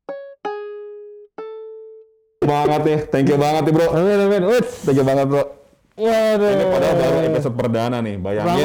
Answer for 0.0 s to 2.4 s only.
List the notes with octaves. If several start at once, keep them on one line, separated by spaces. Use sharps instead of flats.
C#5
G#4
A4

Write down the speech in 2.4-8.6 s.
banget nih. Thank you banget nih, bro. Amin, amin. Thank you banget, bro. Waduh. Ini padahal baru episode perdana nih. Bayangin